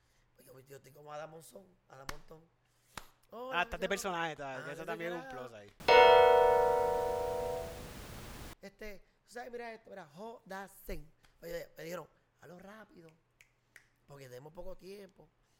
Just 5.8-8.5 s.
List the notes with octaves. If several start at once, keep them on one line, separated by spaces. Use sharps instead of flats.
A#4 B4 D5 E5 F#5 A#5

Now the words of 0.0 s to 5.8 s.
Pues yo, yo estoy como Adam Monzón, Adam Montón. Ah, está este personaje, está- Ah, eso también es un plus ahí.